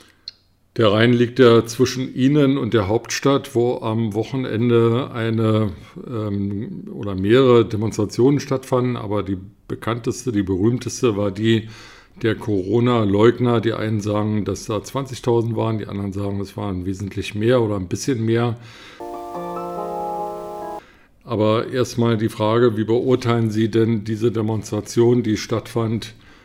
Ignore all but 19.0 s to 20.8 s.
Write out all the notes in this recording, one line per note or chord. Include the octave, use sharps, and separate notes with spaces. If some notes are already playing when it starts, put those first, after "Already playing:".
Already playing: A#3 D4 F4
D6
F3 D6
E6
G#3
G#3
E4